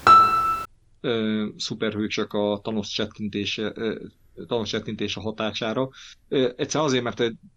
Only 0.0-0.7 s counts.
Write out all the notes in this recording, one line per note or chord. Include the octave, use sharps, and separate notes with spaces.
E6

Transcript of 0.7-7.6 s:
ö, szuperhősök a Thanos csettintése, ö, Thanos csettintése hatására. Egyszerűen azért, mert